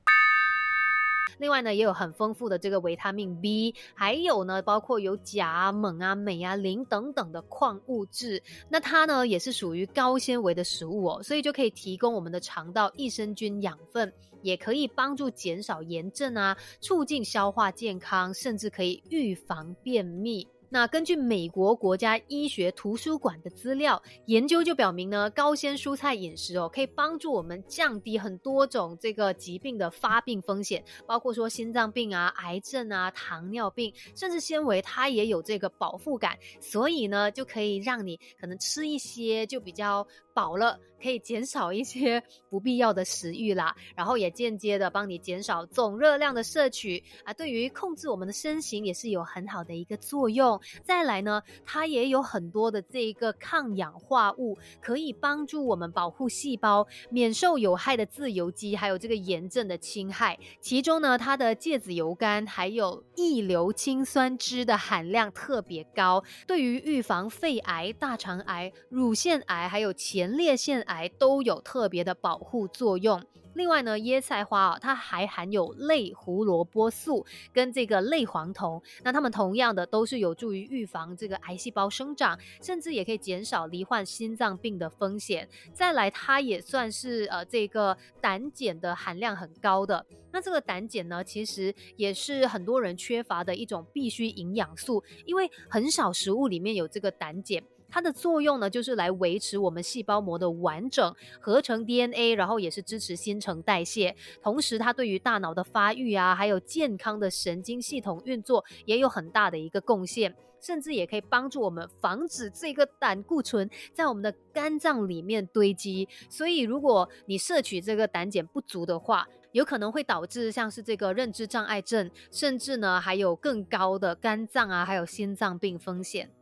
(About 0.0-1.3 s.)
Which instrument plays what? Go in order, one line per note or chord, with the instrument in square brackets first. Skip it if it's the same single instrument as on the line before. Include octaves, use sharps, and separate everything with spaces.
[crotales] D#6 G6 A6 C#7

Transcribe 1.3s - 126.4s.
另外呢。也有很丰富的这个维他命 B，还有呢，包括有钾、锰啊、镁啊、磷等等的矿物质。那它呢，也是属于高纤维的食物哦，所以就可以提供我们的肠道益生菌养分，也可以帮助减少炎症啊，促进消化健康，甚至可以预防便秘。那根据美国国家医学图书馆的资料研究就表明呢，高纤蔬菜饮食哦，可以帮助我们降低很多种这个疾病的发病风险，包括说心脏病啊、癌症啊、糖尿病，甚至纤维它也有这个饱腹感，所以呢，就可以让你可能吃一些就比较饱了，可以减少一些 不必要的食欲啦，然后也间接的帮你减少总热量的摄取啊，对于控制我们的身形也是有很好的一个作用。再来呢，它也有很多的这一个抗氧化物，可以帮助我们保护细胞免受有害的自由基，还有这个炎症的侵害。其中呢，它的芥子油苷还有异硫氰酸酯的含量特别高，对于预防肺癌、大肠癌、乳腺癌还有前列腺癌都有特别的保护作用。另外呢，椰菜花啊，它还含有类胡萝卜素跟这个类黄酮，那它们同样的都是有助于预防这个癌细胞生长，甚至也可以减少罹患心脏病的风险。再来，它也算是呃这个胆碱的含量很高的。那这个胆碱呢，其实也是很多人缺乏的一种必需营养素，因为很少食物里面有这个胆碱。它的作用呢，就是来维持我们细胞膜的完整，合成 DNA，然后也是支持新陈代谢。同时，它对于大脑的发育啊，还有健康的神经系统运作也有很大的一个贡献，甚至也可以帮助我们防止这个胆固醇在我们的肝脏里面堆积。所以，如果你摄取这个胆碱不足的话，有可能会导致像是这个认知障碍症，甚至呢还有更高的肝脏啊，还有心脏病风险。